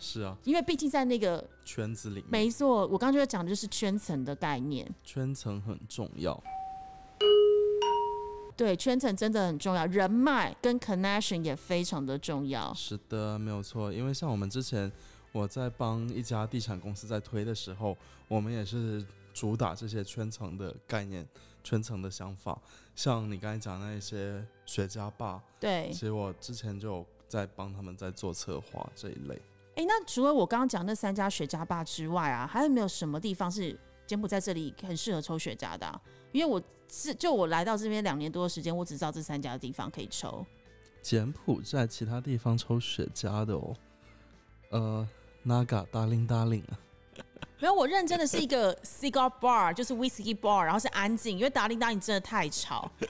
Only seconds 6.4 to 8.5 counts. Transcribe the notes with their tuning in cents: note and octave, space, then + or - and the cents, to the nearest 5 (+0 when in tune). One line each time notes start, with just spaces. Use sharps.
G5 -40
G#4 +0
A#5 +25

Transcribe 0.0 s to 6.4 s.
是啊，因为毕竟在那个圈子里面，没错。我刚刚就讲的就是圈层的概念，圈层很重要。